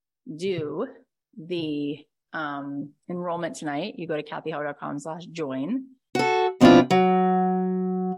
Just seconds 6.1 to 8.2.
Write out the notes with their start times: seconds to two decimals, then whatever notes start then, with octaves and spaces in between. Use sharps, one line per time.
6.15 F#4 A4
6.61 B2 F3 C4 D4 E4 F4
6.90 F#3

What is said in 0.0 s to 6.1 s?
do the um, enrollment tonight, you go to cathyheller.com slash join.